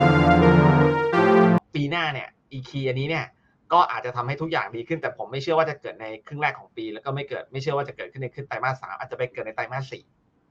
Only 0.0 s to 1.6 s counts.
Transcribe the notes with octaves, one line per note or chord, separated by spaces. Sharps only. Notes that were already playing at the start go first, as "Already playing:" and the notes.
Already playing: E2 D3 F3 F5
A#4
A2 F3 G4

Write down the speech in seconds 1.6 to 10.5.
ปีหน้าเนี่ยอีคีอันนี้เนี่ยก็อาจจะทำให้ทุกอย่างดีขึ้น แต่ผมไม่เชื่อว่าจะเกิดในครึ่งแรกของปี แล้วก็ไม่เกิดไม่เชื่อว่าจะเกิดขึ้นในครึ่งไตรมาสสามอาจจะไปเกิดในไตรมาสสี่